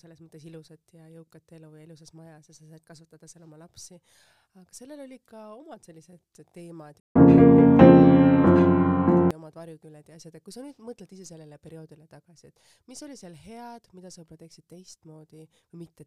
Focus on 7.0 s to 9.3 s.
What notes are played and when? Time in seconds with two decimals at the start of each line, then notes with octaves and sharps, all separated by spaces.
7.15 F2 C#3 F3 A#3
7.38 A#3
7.58 A#3
7.79 F2 C#3 F3 C4
8.44 F#2 F3
9.07 F3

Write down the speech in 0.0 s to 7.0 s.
selles mõttes ilusat ja jõukat elu ja ilusas majas ja sa said kasvatada seal oma lapsi. aga sellel olid ka omad sellised teemad